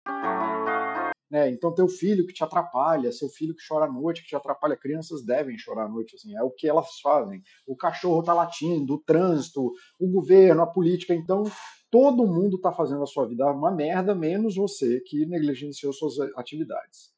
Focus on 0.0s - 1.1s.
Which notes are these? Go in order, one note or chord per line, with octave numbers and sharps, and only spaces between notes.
C#4 G4
A2 F#3 A3 C#6
C#4 E4
F#4 D#5 F5
D#4 F4 C5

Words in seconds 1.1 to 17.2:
né? Então, teu filho que te atrapalha, seu filho que chora à noite, que te atrapalha, crianças devem chorar à noite, assim, é o que elas fazem. O cachorro está latindo, o trânsito, o governo, a política. Então, todo mundo está fazendo a sua vida uma merda, menos você que negligenciou suas atividades,